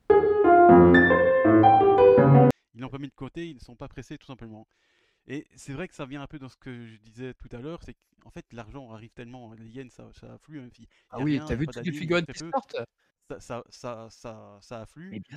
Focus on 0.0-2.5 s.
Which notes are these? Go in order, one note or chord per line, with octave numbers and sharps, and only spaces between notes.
G#4
F4
F2
A6
C5
A2
G5
G4
B4
C#3
B3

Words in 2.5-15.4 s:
Ils l'ont pas mis de côté, ils ne sont pas pressés, tout simplement. Et c'est vrai que ça vient un peu dans ce que je disais tout à l'heure, c'est qu'en fait, l'argent arrive tellement, les yens, ça, ça afflue. Si ah oui, t'as vu toutes les figurines qui sortent? Ça, ça, ça, ça, ça afflue.